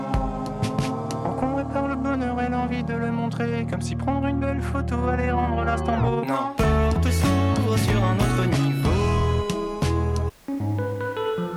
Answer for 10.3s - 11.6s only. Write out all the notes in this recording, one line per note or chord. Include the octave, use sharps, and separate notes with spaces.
C#4
G#2
B4
B4
A4
F3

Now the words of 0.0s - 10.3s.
Encombré par le bonheur et l'envie de le montrer, comme si prendre une belle photo allait rendre l'instant beau. Non, porte s'ouvre sur un autre niveau.